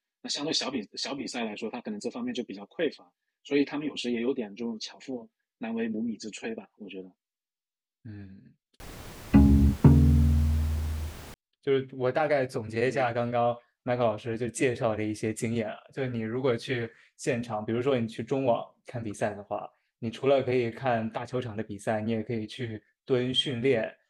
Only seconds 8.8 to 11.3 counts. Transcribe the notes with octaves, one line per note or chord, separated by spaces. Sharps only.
D#1 C#2 G#3 C#4
D#2 C#3 A#3